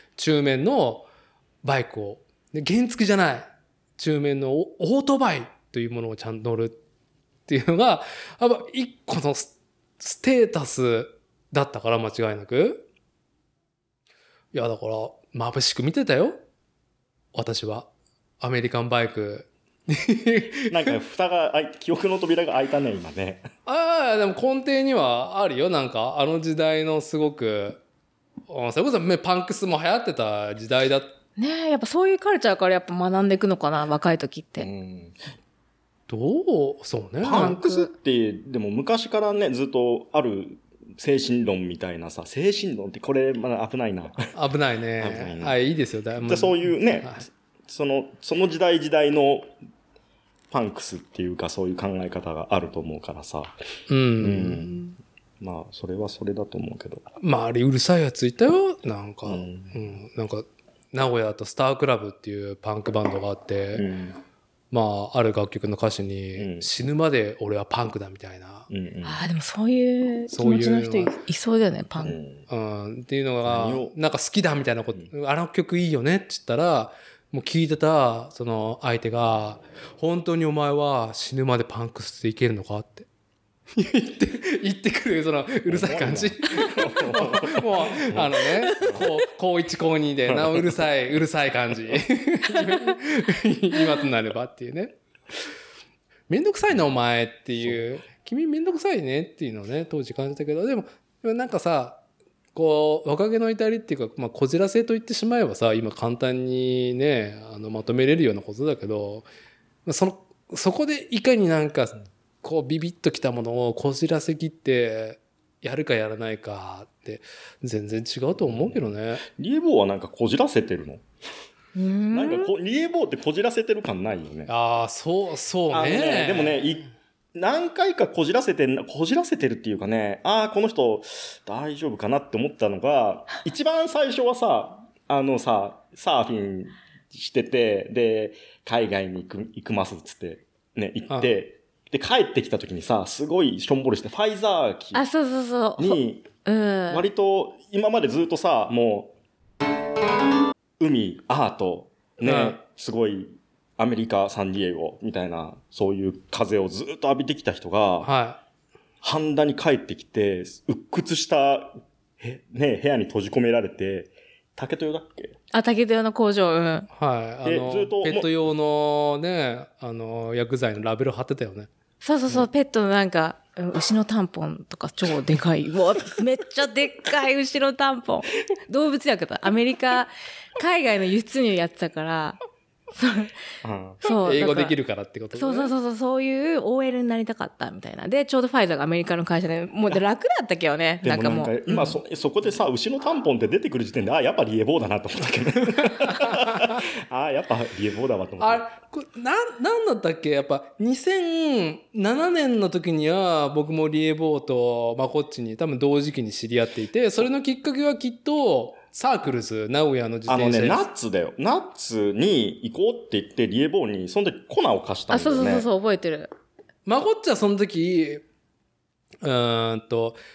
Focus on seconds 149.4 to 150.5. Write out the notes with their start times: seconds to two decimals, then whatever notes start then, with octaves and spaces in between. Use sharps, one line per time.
149.60 D3 A3
149.96 A3
150.02 G#3
150.08 B3
150.19 C#4
150.31 D4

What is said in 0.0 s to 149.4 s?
中面のバイクを、で原付じゃない、中面のオオートバイというものをちゃんと乗るっていうのが、やっぱ一個のスステータスだったから間違いなく。いや、だから、眩しく見てたよ。私は。アメリカンバイク。なんか蓋が開い、記憶の扉が開いたね、今ね。ああ、でも根底にはあるよ。なんか、あの時代のすごく、あそれこそねパンクスも流行ってた時代だ。ねえ、やっぱそういうカルチャーからやっぱ学んでいくのかな、若い時っうて。んどう？そうね。パンクスって、でも昔からね、ずっとある精神論みたいなさ、精神論ってこれ、まだ危ないな。危ない危ないね。ねはい、いいですよ。だでそういうねはい、その、その時代時代のパンクスっていうかそういう考え方があると思うからさ。う。うんん。まあ、それはそれだと思うけど。周りうるさいやついたよ。なんか、ううんん、なんか、名古屋だとスタークラブっていうパンクバンドがあって、うん。まあ、ある楽曲の歌詞に、うん死ぬまで俺はパンクだみたいな、うんうん。ああ、でもそういう気そういう持ちの人いいそうだよね、パン。うんうん、っていうのがなんか好きだみたいなこと、あの曲いいよねって言ったら、もう聞いてた、その相手が、本当にお前は死ぬまでパンクスでいけるのかって。言って、言ってくる、その、うるさい感じ。もう、あのね、こう、高一高二で、 なおうるさい、うるさい感じ。今となればっていうね。めんどくさいな、お前っていう。君めんどくさいねっていうのをね、当時感じたけど、でも、なんかさ、こう、若気の至りっていうか、まあ、こじらせと言ってしまえばさ、今簡単にね、あの、まとめれるようなことだけど、まあその、そこでいかになんか、こう、ビビッときたものをこじらせきって、やるかやらないかって、全然違うと思うけどね。リエボーはなんかこじらせてるの？うんなんかこ、リエボーってこじらせてる感ないよね。ああ、そう、そうあのね。でもね、い何回かこじらせてん、こじらせてるっていうかね、ああ、この人大丈夫かなって思ったのが、一番最初はさ、あのさ、サーフィンしてて、で、海外に行く、行くますっつって、ね、行って、で、帰ってきた時にさ、すごいしょんぼりして、ファイザー機あ、そうそうそう。に、うん。割と今までずっとさ、も